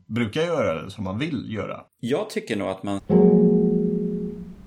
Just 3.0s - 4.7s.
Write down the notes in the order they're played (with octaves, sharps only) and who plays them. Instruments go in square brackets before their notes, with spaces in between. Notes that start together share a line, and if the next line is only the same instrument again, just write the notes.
[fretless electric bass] F3 F#3 G#3 A#3